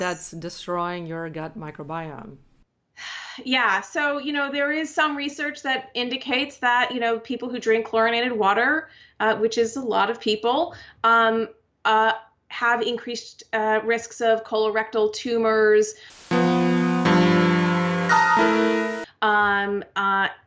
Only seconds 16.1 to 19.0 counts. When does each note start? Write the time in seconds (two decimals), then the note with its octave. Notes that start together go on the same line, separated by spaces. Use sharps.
16.31 F3 B3
17.05 G2 F3
18.09 A5 A#5 D#6 F6 F#6 A#6
18.37 A3 E4 A#4